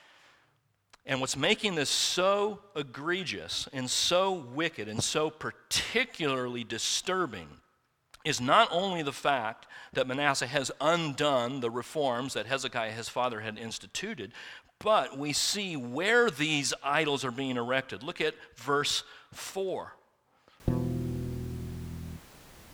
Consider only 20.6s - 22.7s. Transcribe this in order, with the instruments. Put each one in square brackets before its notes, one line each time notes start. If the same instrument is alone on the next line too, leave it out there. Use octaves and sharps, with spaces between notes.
[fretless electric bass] E1 B2 E3 F3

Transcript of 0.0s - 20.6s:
And what's making this so egregious and so wicked and so particularly disturbing is not only the fact that Manasseh has undone the reforms that Hezekiah, his father, had instituted, but we see where these idols are being erected. Look at verse 4.